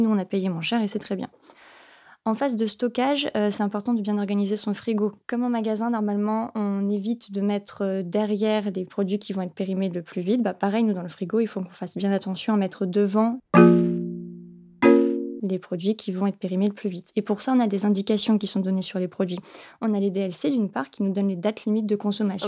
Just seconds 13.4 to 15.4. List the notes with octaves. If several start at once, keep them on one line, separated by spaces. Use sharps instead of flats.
F3 A#3 F4 G#4
A#3 C#4 F4 A#4 C#5